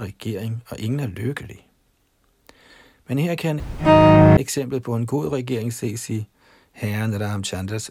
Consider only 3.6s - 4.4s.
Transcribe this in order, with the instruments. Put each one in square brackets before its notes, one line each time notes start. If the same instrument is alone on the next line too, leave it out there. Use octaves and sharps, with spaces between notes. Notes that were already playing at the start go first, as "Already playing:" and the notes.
[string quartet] G#2 D#3 F#3 D#4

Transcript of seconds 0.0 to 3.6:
regering, og ingen er lykkelig. Men her kan